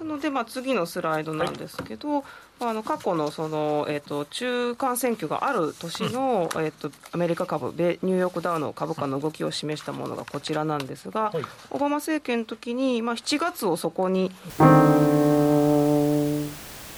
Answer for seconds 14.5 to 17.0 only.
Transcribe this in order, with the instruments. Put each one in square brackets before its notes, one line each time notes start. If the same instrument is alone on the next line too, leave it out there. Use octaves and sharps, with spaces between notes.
[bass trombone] D3 [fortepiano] D#3 C4